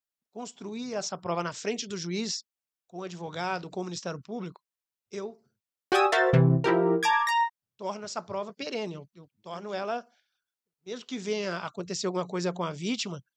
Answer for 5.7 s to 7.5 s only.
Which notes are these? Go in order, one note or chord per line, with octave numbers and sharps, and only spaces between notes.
F#4 G4 D5 G#5 D#6 E6
F#4 A#4 C5 E5 A6
C3 E3
F3 E4 G4 A#4
A5 A#5 D6 G#6
A#5 A#6